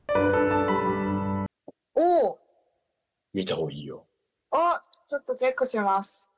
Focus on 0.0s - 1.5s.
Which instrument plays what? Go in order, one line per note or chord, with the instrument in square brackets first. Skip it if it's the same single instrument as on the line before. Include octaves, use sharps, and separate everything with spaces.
[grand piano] D5
G2 B4
G2 A4
D4 A5
G3 B5
G3
G2